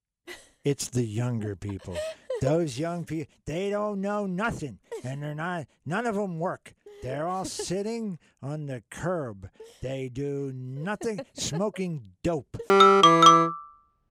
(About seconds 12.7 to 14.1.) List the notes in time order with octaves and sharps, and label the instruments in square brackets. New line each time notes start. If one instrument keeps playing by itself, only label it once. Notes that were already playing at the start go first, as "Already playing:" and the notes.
Already playing: [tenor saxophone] G3
[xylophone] E6
[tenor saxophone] E3 [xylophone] D6
[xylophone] E6
D6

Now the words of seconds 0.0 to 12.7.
It's the younger people. Those young people, they don't know nothing, and they're not. None of them work. They're all sitting on the curb. They do nothing, smoking dope.